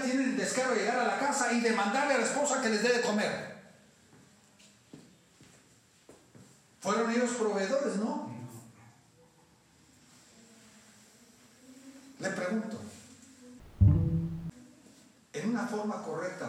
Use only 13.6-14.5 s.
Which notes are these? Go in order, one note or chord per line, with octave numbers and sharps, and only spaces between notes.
G2
D3
E3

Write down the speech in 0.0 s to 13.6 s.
tienen el descaro de llegar a la casa y demandarle a la esposa que les dé de comer. Fueron ellos proveedores, ¿no? Le pregunto,